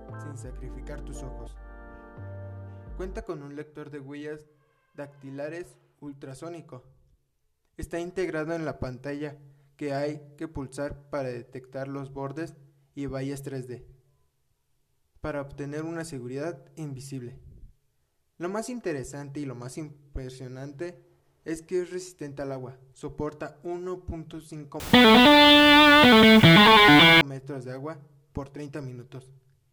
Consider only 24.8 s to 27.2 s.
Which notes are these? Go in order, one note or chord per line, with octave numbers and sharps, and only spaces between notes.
B3
A3
B3
D4
B3
A3
A3
E3
G#3
A3
G#3
D3
E3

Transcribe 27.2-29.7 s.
metros de agua por 30 minutos.